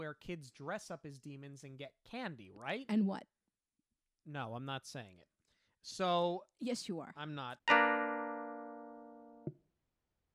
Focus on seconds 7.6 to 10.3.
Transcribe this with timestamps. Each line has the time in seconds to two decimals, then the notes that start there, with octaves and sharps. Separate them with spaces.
7.68 A#3 D4 B4 A#5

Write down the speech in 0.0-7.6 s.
where kids dress up as demons and get candy, right? And what? No, I'm not saying it. So yes, you are. I'm not.